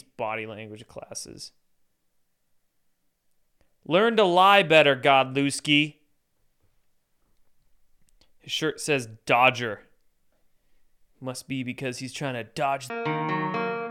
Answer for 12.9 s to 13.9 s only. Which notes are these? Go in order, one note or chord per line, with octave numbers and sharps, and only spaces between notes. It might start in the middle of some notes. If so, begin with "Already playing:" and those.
Already playing: A#3
D#3
F#3
A#3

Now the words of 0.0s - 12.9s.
body language classes. Learn to lie better, Godlewski. His shirt says Dodger. Must be because he's trying to dodge